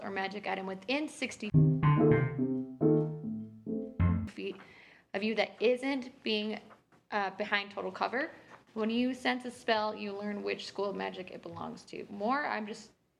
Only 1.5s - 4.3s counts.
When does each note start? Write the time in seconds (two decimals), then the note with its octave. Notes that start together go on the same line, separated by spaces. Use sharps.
1.54 C3 D#3
1.83 D3
1.96 D#3 A#3 F4 A4
2.11 C3
2.38 C3
2.81 D#3 A#3 F4 A4
3.24 A2
3.66 A3 C4
3.99 F2
4.09 A2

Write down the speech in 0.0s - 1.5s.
or magic item within 60